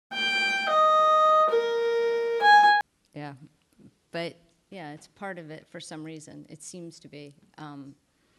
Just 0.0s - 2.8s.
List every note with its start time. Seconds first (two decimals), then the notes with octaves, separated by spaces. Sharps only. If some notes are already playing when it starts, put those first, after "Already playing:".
0.13 G5
0.69 D#5
1.50 A#4
2.42 G#5